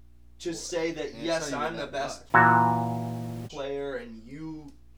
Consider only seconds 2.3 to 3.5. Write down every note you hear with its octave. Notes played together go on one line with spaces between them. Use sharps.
A#2 E3 F#4 A5